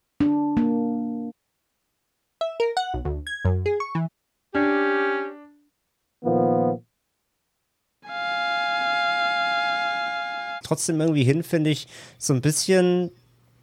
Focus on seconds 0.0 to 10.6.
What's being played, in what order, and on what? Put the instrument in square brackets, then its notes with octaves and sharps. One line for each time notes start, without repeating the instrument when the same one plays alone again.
[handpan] D4
A#3
[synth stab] E5
A#4
F#5
B1
D2
G#6
F#2
G#4
C#6
E3
[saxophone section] C#4 G4 [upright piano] D4
[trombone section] A#2 D#3 F3 B3
[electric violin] F5 G#5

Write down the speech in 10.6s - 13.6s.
trotzdem irgendwie hin, finde ich, so ein bisschen,